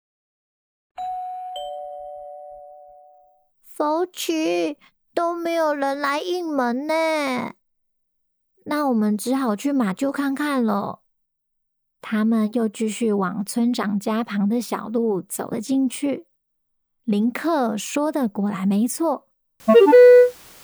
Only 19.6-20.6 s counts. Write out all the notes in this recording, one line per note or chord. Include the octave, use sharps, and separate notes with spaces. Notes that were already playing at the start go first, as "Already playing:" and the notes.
A3
A#4
G4
D4
B4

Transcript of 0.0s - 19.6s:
福奇，都没有人来应门呢。那我们只好去马厩看看了。他们又继续往村长家旁的小路走了进去。林克说的果然没错。